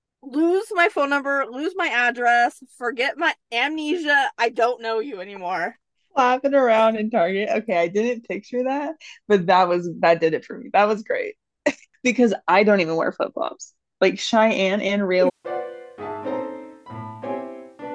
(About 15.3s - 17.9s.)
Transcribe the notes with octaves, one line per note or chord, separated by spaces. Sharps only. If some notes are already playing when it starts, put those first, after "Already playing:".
F4 B4 C5 D5 F#5
G#2 G#4 E5 A5
C4 C#4 D#4 A4 C5 A#5
A2 B5
C4 E4 G4 C5 C#5 G#5
D4 B4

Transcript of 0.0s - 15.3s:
Lose my phone number, lose my address, forget my amnesia. I don't know you anymore. Flapping around in Target. Okay, I didn't picture that, but that was that did it for me. That was great because I don't even wear flip flops. Like Cheyenne in real Mhm.